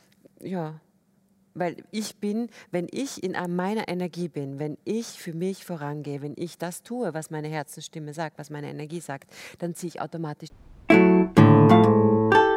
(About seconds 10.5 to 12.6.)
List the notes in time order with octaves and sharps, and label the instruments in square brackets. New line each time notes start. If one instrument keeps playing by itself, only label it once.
[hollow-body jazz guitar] F#3 A3 E4
[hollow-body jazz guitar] D#2 D3 [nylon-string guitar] A2
[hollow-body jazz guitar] F2 A3 F5
G#2
G4 A4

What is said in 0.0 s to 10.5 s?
Ja, weil ich bin, wenn ich in meiner Energie bin, wenn ich für mich vorangehe, wenn ich das tue, was meine Herzensstimme sagt, was meine Energie sagt, dann ziehe ich automatisch